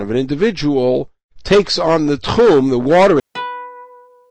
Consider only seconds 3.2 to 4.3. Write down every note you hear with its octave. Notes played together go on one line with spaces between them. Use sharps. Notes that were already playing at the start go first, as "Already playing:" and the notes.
B4